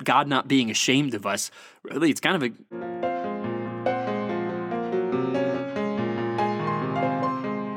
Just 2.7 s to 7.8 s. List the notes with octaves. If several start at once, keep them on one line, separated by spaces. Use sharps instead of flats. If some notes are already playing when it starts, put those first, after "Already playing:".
Already playing: F3 A#3 C#4
F3
C4 F5
G#3
A#2
A#2
C4 F#5
G#3
F3
F3
A#3
F#3
C3
C#4
C#4
G#3
A#2
A#2
G#3 G#5
D#3
C6
C3
F5
C4
C4 C6
G#3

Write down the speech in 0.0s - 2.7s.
God not being ashamed of us. Really, it's kind of a